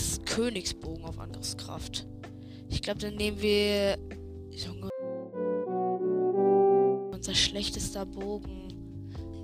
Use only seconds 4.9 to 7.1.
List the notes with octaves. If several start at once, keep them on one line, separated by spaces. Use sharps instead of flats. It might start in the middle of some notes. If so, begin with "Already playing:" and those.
Already playing: C5
A2 F#3 C4
G2 F#3 A3 D4 B4
B2 F#3 B3 F#4
B2 F#3 A3 D4 F#4
B2 G3 B3 D4 G4
C3 G3 B3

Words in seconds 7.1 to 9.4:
unser schlechtester Bogen.